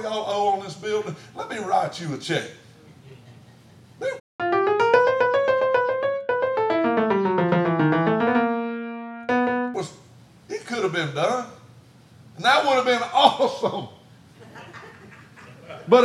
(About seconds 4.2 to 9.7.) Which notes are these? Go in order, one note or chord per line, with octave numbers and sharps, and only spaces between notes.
F4
G4
G#4
A#4
B4
C5
B4
C#5
C5
C5
B4
C5
C#5
B4
C5
A4
E4
A#3
A3
G3
F#3
F3
F3
E3
D#3
E3
A3
A#3
B3
A#3
B3
B3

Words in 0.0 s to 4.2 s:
y'all owe on this building? Let me write you a check. It